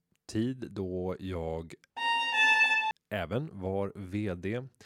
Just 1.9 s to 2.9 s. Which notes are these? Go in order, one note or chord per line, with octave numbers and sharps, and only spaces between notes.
A#5
A5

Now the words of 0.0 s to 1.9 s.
tid då jag